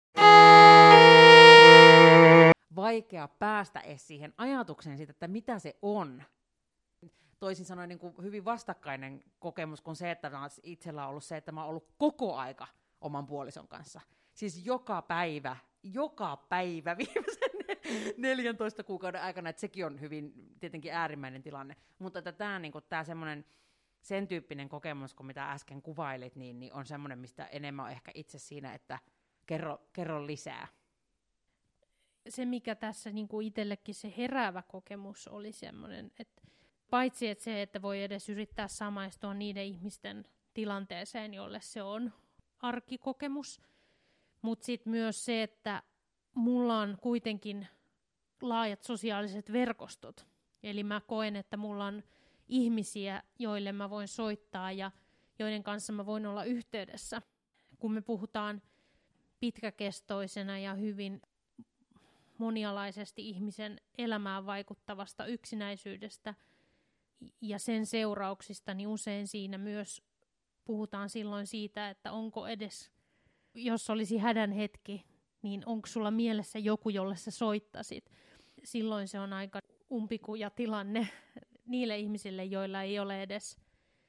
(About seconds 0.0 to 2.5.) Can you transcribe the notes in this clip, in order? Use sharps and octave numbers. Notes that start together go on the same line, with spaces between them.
E3 G#4
A#4
E3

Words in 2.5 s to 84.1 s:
Vaikea päästä edes siihen ajatukseen siitä, että mitä se on. Toisin sanoen niin kuin hyvin vastakkainen kokemus kuin se, että itsellä on ollut se, että mä oon ollut koko aika oman puolison kanssa. Siis joka päivä, joka päivä viimeisen 14 kuukauden aikana, että sekin on hyvin tietenkin äärimmäinen tilanne. Mutta tämä niin semmoinen sen tyyppinen kokemus, kun mitä äsken kuvailit, niin, niin on semmoinen, mistä enemmän on ehkä itse siinä, että kerro, kerro lisää. Se, mikä tässä niin kuin itsellekin se heräävä kokemus oli semmoinen, että paitsi että se, että voi edes yrittää samaistua niiden ihmisten tilanteeseen, jolle se on arkikokemus, mutta sitten myös se, että mulla on kuitenkin laajat sosiaaliset verkostot. Eli mä koen, että mulla on ihmisiä, joille mä voin soittaa ja joiden kanssa mä voin olla yhteydessä. Kun me puhutaan pitkäkestoisena ja hyvin monialaisesti ihmisen elämään vaikuttavasta yksinäisyydestä ja sen seurauksista, niin usein siinä myös puhutaan silloin siitä, että onko edes, jos olisi hädän hetki, niin onko sulla mielessä joku, jolle sä soittasit. Silloin se on aika umpikuja tilanne niille ihmisille, joilla ei ole edes